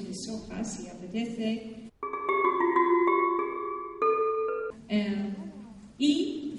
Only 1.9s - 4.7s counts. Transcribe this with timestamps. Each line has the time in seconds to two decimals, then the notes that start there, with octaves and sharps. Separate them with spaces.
2.03 G#4
2.13 G#4
2.29 G4
2.45 F#4
2.60 F4
2.76 F#4
3.07 G4
3.39 G#4
4.02 A4
4.48 B4